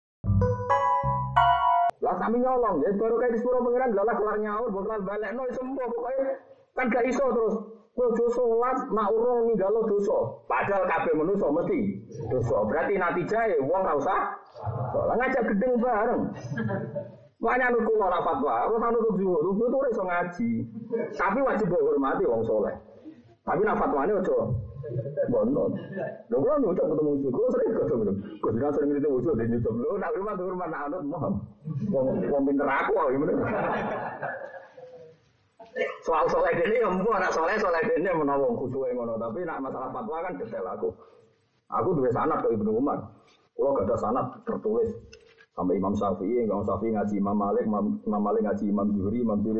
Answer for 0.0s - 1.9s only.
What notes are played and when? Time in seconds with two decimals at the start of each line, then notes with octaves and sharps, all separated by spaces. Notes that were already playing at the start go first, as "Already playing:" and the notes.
0.24 A1 G2
0.41 B4
0.70 C#5 G#5 B5
1.04 C2
1.36 F5 F#5 A#5 B5 C#6 F#6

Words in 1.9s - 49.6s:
Lah kami nyolong ya baru kayak di sepuro pangeran lah kelar nyaur bakal balik no sembuh pokoknya kan gak iso terus. Kowe sholat nak urung ninggalo dosa. Padahal kabeh manusa mesti dosa. Berarti nanti jahe wong ora usah. Ngajak gedeng bareng. Makanya nurut kula ora fatwa, harus nurut zuhud. Zuhud itu ora iso ngaji. Tapi wajib hormati wong soleh. Tapi nak fatwane aja bontot. Lho kula nyucuk ketemu zuhud, kula sering ketemu. Kok dina sering ketemu zuhud dan nyucuk. Lho nak rumah tuh rumah nak anut mohon. Wong pinter aku gimana. Soal soleh ini ya mbok anak soleh soleh ini menawa khusyuk ngono, tapi nak masalah fatwa kan detail aku. Aku dua sanad ke Ibnu Umar. Kalau gak ada sanad tertulis Sampai Imam Syafi'i, Imam Syafi'i ngaji Imam Malik, Imam, Malik ngaji Imam Zuhri, Imam Zuhri